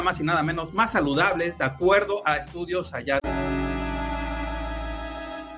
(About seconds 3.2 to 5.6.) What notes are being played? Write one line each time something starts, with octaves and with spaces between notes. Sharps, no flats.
A1 C#3 F#3 D4 D#4 E5 G#5